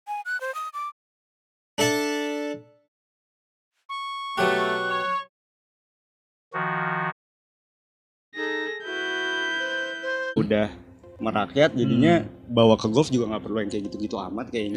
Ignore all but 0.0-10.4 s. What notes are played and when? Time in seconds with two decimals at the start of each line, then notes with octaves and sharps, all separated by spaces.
0.08 G#5
0.25 F#6
0.41 C5
0.55 D#6
0.74 D6
1.78 D4 A4 E5 A5
3.89 C#6
4.38 B2 F#3 A3 G4 F#6
4.89 C#5
6.53 D#3 F3 F#4
8.36 D#4 G#4 A4 A#6
8.84 E4 F#4 B4 G6
9.59 C5
10.02 C5